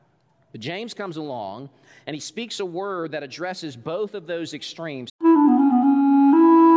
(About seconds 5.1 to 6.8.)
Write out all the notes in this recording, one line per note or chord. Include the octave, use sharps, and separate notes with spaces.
E4
D4
B3
C#4
B3
C#4
E4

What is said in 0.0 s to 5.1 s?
But James comes along and he speaks a word that addresses both of those extremes.